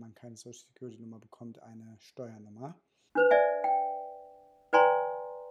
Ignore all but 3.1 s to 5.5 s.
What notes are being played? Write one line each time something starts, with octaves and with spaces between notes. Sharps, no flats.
D4 B4 C5
D5 E5 G#5
G5
B4 D5 G5 G#5 A#5 C6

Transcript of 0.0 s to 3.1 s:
man keine Social Security Nummer bekommt, eine Steuernummer.